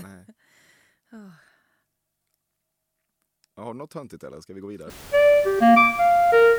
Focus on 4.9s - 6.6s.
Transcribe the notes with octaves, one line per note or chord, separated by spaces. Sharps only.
D5
G4
A#3
D6
F5
A#4